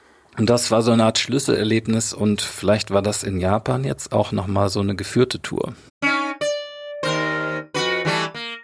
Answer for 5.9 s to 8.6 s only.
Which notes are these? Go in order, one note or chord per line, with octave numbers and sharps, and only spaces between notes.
C#4 D#4
D5
D#2 A#4 C5
F2 F#4 B4
E3 G3 A3
A#3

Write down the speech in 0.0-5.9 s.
und das war so eine Art Schlüsselerlebnis und vielleicht war das in Japan jetzt auch nochmal so eine geführte Tour